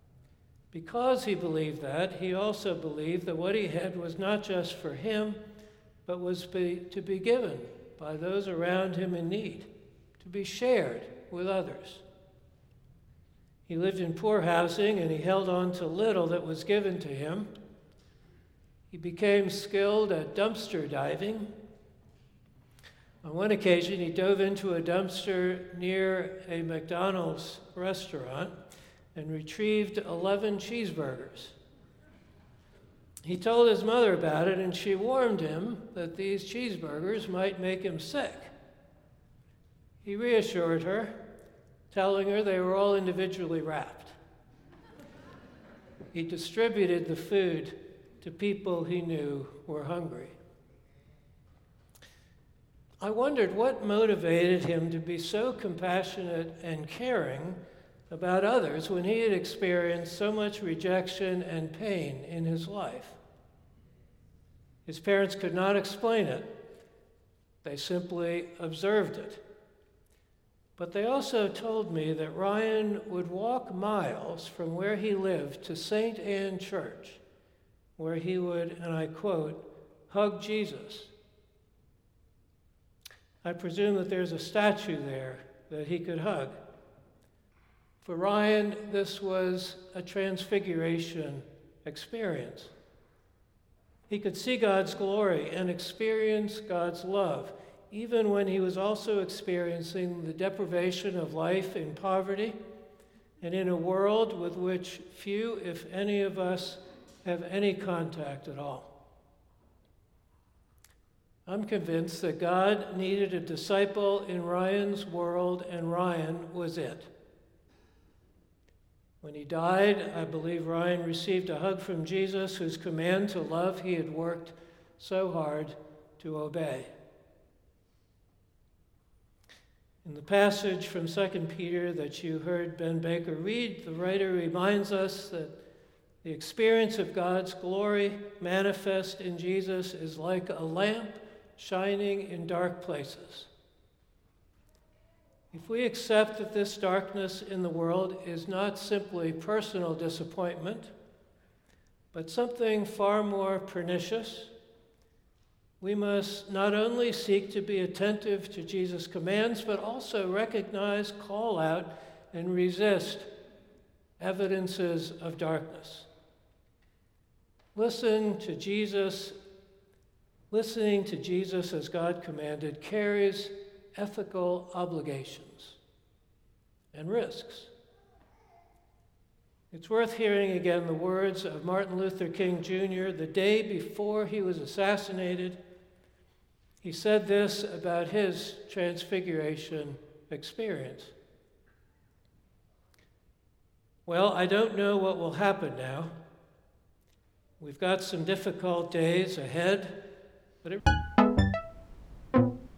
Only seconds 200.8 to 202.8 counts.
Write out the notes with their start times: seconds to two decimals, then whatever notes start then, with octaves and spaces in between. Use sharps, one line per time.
200.86 A1 D#2 G#5 F#6
201.18 G#3 B3 G#4 A4 E5
201.37 D2 G2 G3 A6
201.54 E5
202.34 A#2 B3 C4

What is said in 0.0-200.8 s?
Because he believed that, he also believed that what he had was not just for him, but was be, to be given by those around him in need, to be shared with others. He lived in poor housing and he held on to little that was given to him. He became skilled at dumpster diving on one occasion, he dove into a dumpster near a McDonald's restaurant and retrieved 11 cheeseburgers. He told his mother about it, and she warned him that these cheeseburgers might make him sick. He reassured her, telling her they were all individually wrapped. He distributed the food to people he knew were hungry. I wondered what motivated him to be so compassionate and caring about others when he had experienced so much rejection and pain in his life. His parents could not explain it, they simply observed it. But they also told me that Ryan would walk miles from where he lived to St. Anne Church, where he would, and I quote, hug Jesus I presume that there's a statue there that he could hug. For Ryan, this was a transfiguration experience. He could see God's glory and experience God's love, even when he was also experiencing the deprivation of life in poverty and in a world with which few, if any of us, have any contact at all. I'm convinced that God needed a disciple in Ryan's world, and Ryan was it. When he died, I believe Ryan received a hug from Jesus, whose command to love he had worked so hard to obey. In the passage from 2 Peter that you heard Ben Baker read, the writer reminds us that the experience of God's glory manifest in Jesus is like a lamp shining in dark places. If we accept that this darkness in the world is not simply personal disappointment, but something far more pernicious, we must not only seek to be attentive to Jesus' commands, but also recognize, call out, and resist evidences of darkness. Listen to Jesus. Listening to Jesus as God commanded carries ethical obligations and risks. It's worth hearing again the words of Martin Luther King Jr. the day before he was assassinated. He said this about his transfiguration experience. Well, I don't know what will happen now. We've got some difficult days ahead, but it